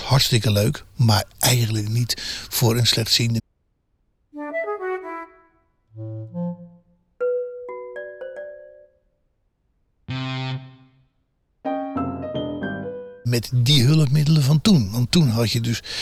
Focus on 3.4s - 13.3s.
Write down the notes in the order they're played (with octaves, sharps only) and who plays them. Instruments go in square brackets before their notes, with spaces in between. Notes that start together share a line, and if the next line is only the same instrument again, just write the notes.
[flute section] D4
E5
G#4
F#4
E4
[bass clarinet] A2
F3
[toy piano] B4
F#4
D5
C5
D5
[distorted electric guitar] C3
[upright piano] C#4 D#5 G5
F#1 F#2 C3 F5 E6
D#5
E1 D4 D#5 G7
G#1 G3 G6
B4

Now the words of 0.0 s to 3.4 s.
hartstikke leuk. Maar eigenlijk niet voor een slechtziende